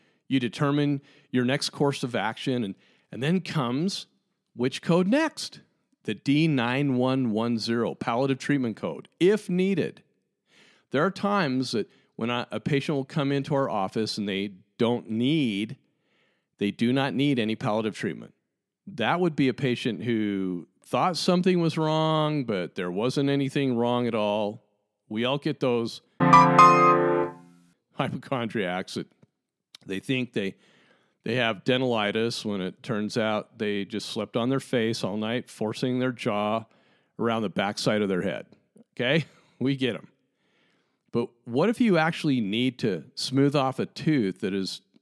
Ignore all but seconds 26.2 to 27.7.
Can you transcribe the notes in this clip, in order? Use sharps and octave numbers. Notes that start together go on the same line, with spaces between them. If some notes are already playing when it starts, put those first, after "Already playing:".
Already playing: D3 F3 C4
B5 D6
C6 D#6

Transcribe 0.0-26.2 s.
you determine your next course of action, and, and then comes which code next? The D9110 palliative treatment code, if needed. There are times that when a patient will come into our office and they don't need, they do not need any palliative treatment. That would be a patient who thought something was wrong, but there wasn't anything wrong at all. We all get those